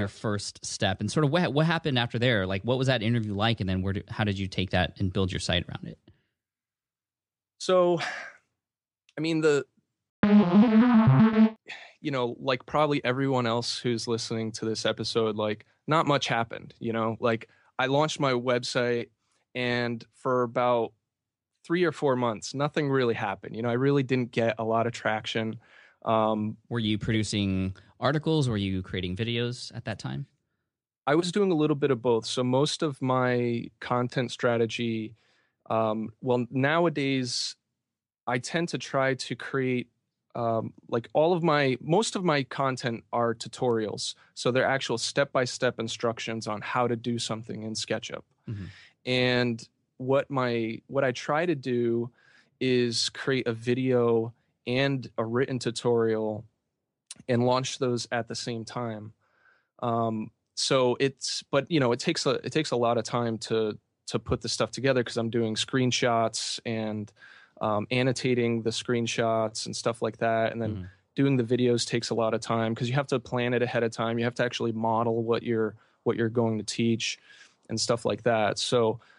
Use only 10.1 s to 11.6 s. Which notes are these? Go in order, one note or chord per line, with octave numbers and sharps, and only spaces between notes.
G#3
F3
G#3
B3
A3
B3
A3
C3
A3
A3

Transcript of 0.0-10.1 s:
your first step and sort of what, what happened after there like what was that interview like and then where do, how did you take that and build your site around it so i mean the